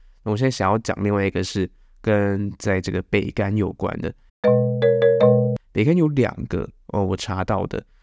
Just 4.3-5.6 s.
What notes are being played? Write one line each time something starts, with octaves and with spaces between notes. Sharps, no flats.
B2 G#3 B4 D#5
A#4 C#5
A#4 C#5
B2 G#3 B4 D#5